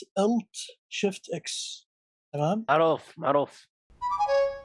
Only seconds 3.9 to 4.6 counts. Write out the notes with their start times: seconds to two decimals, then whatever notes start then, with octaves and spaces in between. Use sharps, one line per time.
4.02 B5
4.10 D6
4.19 G#5
4.27 C#5